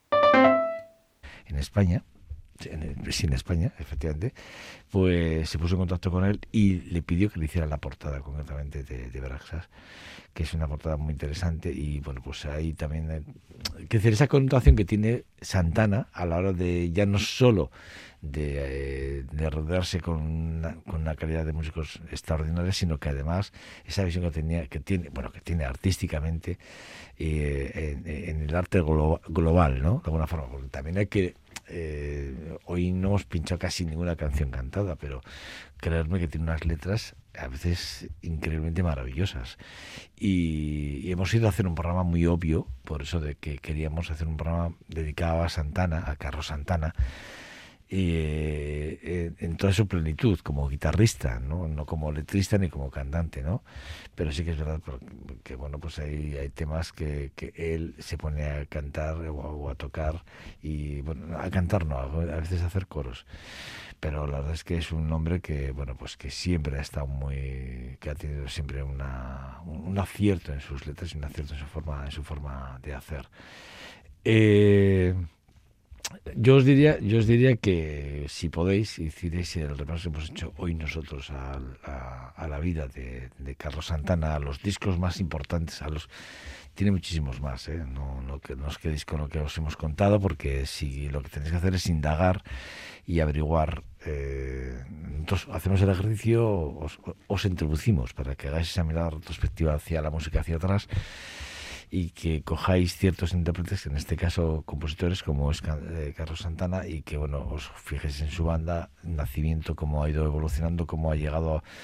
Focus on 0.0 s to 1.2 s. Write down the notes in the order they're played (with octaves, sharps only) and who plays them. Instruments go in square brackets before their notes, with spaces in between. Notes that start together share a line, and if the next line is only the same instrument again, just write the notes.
[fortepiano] D5
D5
C4
E5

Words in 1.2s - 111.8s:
en España, en, España, efectivamente, pues se puso en contacto con él y le pidió que le hiciera la portada, concretamente de, de Braxas, que es una portada muy interesante y bueno, pues ahí también, eh, que decir, esa connotación que tiene Santana a la hora de ya no solo de, eh, de rodearse con una, con una calidad de músicos extraordinaria, sino que además esa visión que tenía, que tiene, bueno, que tiene artísticamente eh, en, en, el arte glo global, ¿no? De alguna forma, porque también hay que eh, hoy no hemos pinchado casi ninguna canción cantada, pero creerme que tiene unas letras a veces increíblemente maravillosas. Y, hemos ido a hacer un programa muy obvio, por eso de que queríamos hacer un programa dedicado a Santana, a Carlos Santana, eh, en toda su plenitud, como guitarrista, ¿no? no como letrista ni como cantante, ¿no? Pero sí que es verdad que, bueno, pues hay, hay temas que, que él se pone a cantar o, o, a tocar y, bueno, a cantar no, a veces a hacer coros. Pero la verdad es que es un hombre que, bueno, pues que siempre ha estado muy, que ha tenido siempre una, un acierto en sus letras y un acierto en su forma, en su forma de hacer. Eh, yo os diría, yo os diría que si podéis, hicierais el repaso que hemos hecho hoy nosotros a, a, la vida de, Carlos Santana, a los discos más importantes, a los tiene muchísimos más, ¿eh? no, no, no os quedéis con lo que os hemos contado, porque si lo que tenéis que hacer es indagar y averiguar, eh, entonces hacemos el ejercicio, os, os introducimos para que hagáis esa mirada retrospectiva hacia la música, hacia atrás y que cojáis ciertos intérpretes, en este caso compositores como es eh, Carlos Santana, y que bueno, os fijéis en su banda, nacimiento, cómo ha ido evolucionando, cómo ha llegado